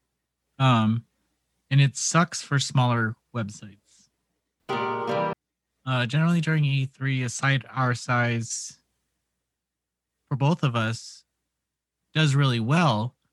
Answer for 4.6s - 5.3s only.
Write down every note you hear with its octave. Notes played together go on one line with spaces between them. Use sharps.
A#2 G#3 G4 A#4
E3 G3 A#3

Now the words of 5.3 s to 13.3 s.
Uh generally during E3 a site our size for both of us does really well